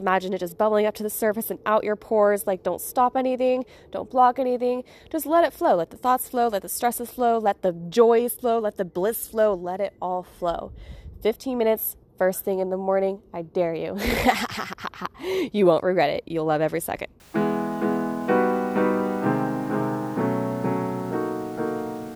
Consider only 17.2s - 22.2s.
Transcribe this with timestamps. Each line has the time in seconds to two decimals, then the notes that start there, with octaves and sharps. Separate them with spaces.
17.34 E3 G#3 B3
17.81 E3 G#3 B3
18.28 G3 B3 D#4 F#4 B4
18.75 G3 B3 D#4 F#4 B4
19.22 C3 D#3 G#3 C4
19.69 C3 D#3 G#3 C4
20.16 B2 F#3 A3 C#4
20.63 B2 F#3 A3 C#4
21.10 A#3 D#4 F#4 A4
21.57 A#3 D#4 F#4 A4